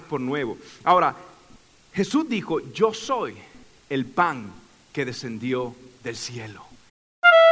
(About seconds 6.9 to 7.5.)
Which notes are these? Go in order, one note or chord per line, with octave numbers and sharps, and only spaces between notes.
F5
E5